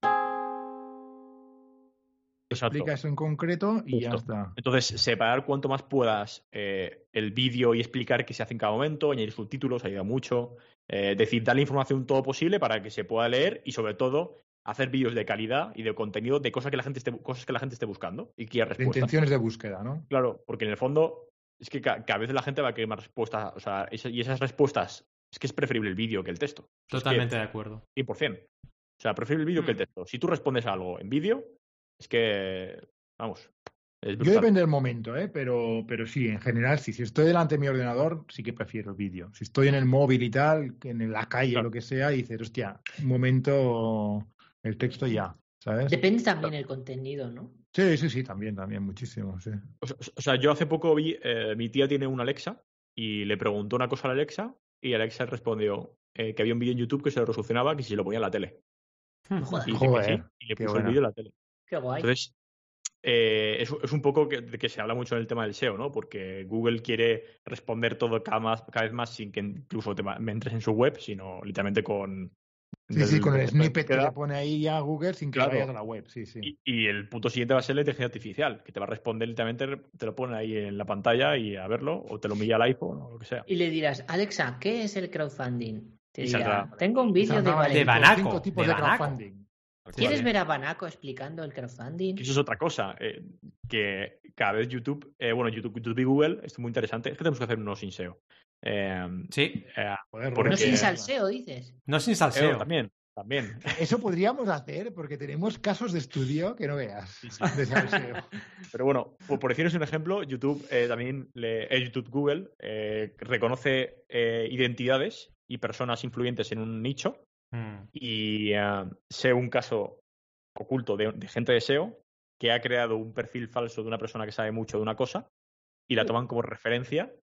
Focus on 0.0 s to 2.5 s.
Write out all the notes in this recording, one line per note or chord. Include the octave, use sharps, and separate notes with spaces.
C4 G#4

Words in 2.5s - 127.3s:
explica eso en concreto y ya está. Entonces, separar cuanto más puedas eh, el vídeo y explicar qué se hace en cada momento, añadir subtítulos, ayuda mucho. Eh, decir, darle información todo posible para que se pueda leer y, sobre todo, hacer vídeos de calidad y de contenido de cosas que la gente esté, cosas que la gente esté buscando y que respuestas. intenciones de búsqueda, ¿no? Claro, porque en el fondo es que cada vez la gente va a querer más respuestas, o sea, y esas respuestas es que es preferible el vídeo que el texto. Totalmente de acuerdo. 100%. O sea, prefiero el vídeo que el mm. texto. Si tú respondes algo en vídeo, es que, vamos. Yo depende del momento, ¿eh? pero, pero sí, en general, sí. Si estoy delante de mi ordenador, sí que prefiero el vídeo. Si estoy en el móvil y tal, en la calle o lo que sea, y dices, hostia, un momento, el texto ya. ¿sabes? Depende también el contenido, ¿no? Sí, sí, sí, también, también, muchísimo, sí. O sea, o sea, yo hace poco vi, eh, mi tía tiene una Alexa y le preguntó una cosa a la Alexa y Alexa respondió eh, que había un vídeo en YouTube que se lo resolucionaba que si lo ponía en la tele. Joder, Y dice que Joder, sí, y le qué puso el vídeo en la tele. qué guay. Entonces, eh, es, es un poco que, de que se habla mucho en el tema del SEO, ¿no? Porque Google quiere responder todo cada, más, cada vez más sin que incluso te me entres en su web, sino literalmente con... Sí, sí, del- con el snippet que le pone ahí a Google sin que Claro. vayas a la web, sí, sí. Y, y el punto siguiente va a ser la inteligencia artificial, que te va a responder literalmente, te lo pone ahí en la pantalla y a verlo, o te lo envía al iPhone o lo que sea. Y le dirás, Alexa, ¿qué es el crowdfunding? Te dirá, saldrá. tengo un vídeo de. De Banaco, Cinco tipos de de, Banaco. crowdfunding. ¿Quieres ver a Banaco explicando el crowdfunding? Que Eso es otra cosa, eh, que cada vez YouTube, eh, bueno, YouTube, YouTube y Google, esto es muy interesante, es que tenemos que hacer unos sin SEO. Eh, Sí, eh, Joder, Porque- No sin Eh, salseo, dices. no sin SEO salseo. también, también. Eso podríamos hacer porque tenemos casos de estudio que no veas. De salseo. Pero bueno, por, por deciros un ejemplo, YouTube eh, también, le, eh, YouTube Google eh, reconoce eh, identidades y personas influyentes en un nicho Mm. y eh, sé un caso oculto de, de gente de SEO que ha creado un perfil falso de una persona que sabe mucho de una cosa y la toman como referencia